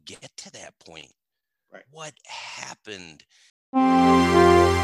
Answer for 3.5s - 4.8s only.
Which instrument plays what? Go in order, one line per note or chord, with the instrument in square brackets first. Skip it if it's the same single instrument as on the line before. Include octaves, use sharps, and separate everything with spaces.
[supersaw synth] F2 G4 C6 [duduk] C4
[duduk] F4